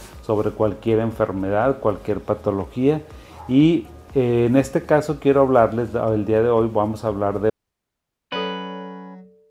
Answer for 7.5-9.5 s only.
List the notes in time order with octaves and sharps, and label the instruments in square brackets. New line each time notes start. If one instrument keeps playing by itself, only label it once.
[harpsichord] F#3 [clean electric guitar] C#4 B4 [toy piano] A4 D5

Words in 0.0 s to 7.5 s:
sobre cualquier enfermedad, cualquier patología. Y eh, en este caso quiero hablarles, el día de hoy vamos a hablar de